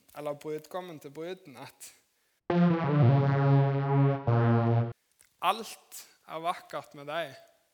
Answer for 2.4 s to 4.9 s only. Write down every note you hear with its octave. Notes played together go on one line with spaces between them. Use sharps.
F3
E3
C#3
D3
A#2
C#3
A#2